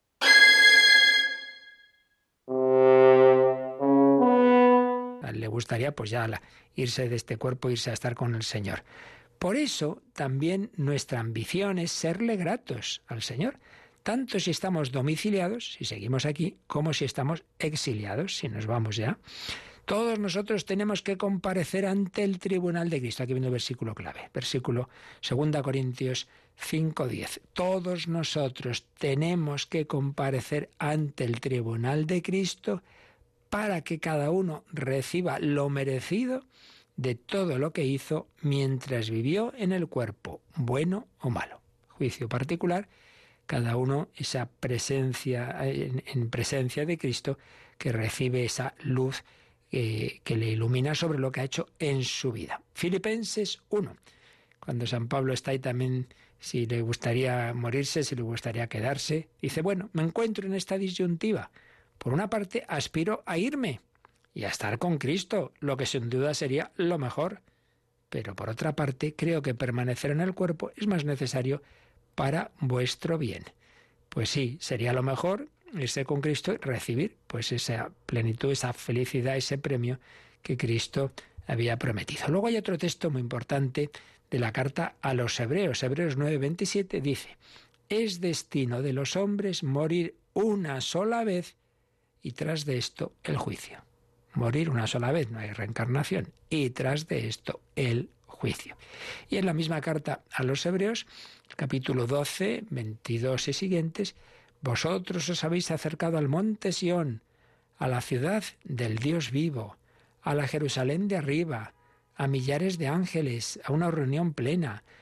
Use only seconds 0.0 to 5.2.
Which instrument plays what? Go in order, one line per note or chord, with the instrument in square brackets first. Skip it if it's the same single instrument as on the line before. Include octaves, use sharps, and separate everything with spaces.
[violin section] G#6 C7
[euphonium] C3
C#3
B3